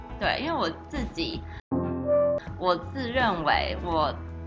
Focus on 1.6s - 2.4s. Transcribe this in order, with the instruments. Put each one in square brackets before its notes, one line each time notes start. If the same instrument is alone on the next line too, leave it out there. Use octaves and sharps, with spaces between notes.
[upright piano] F2 C3 F3 C4
[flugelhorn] D5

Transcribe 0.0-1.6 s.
对，因为我自己